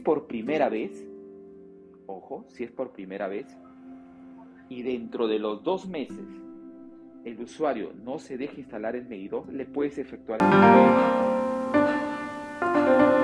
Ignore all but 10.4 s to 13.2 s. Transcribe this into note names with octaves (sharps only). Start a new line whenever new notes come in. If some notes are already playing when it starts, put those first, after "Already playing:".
Already playing: F3 G3 D4 F4
G3
A#3
C4
D4
F4
D4
C4
D4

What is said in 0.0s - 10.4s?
por primera vez, ojo, si es por primera vez, y dentro de los dos meses el usuario no se deja instalar el medidor, le puedes efectuar